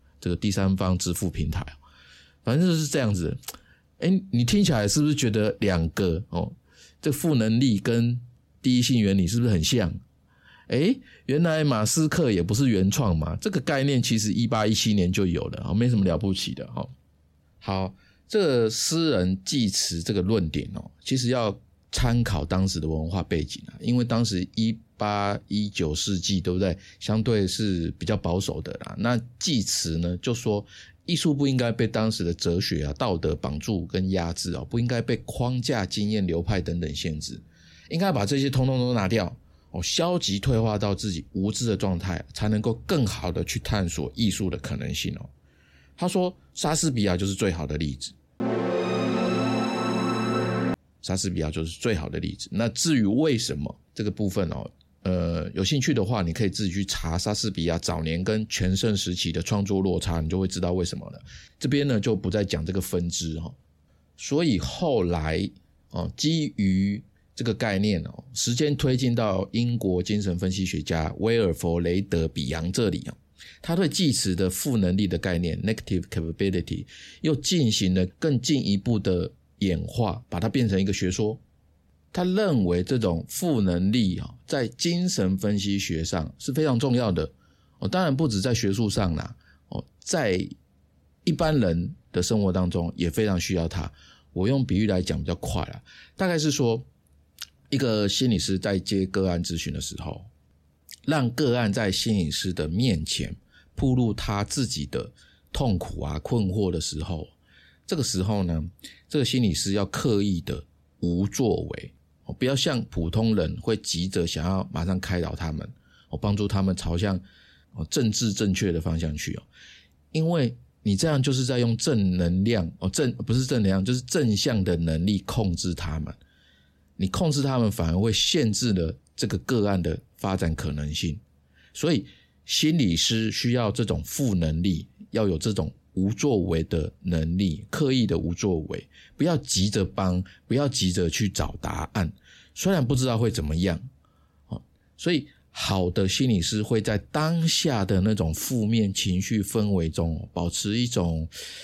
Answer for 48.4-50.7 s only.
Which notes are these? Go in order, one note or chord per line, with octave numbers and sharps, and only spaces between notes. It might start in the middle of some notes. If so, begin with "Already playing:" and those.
Already playing: A#2 F#3 A3 C4
D#6
E6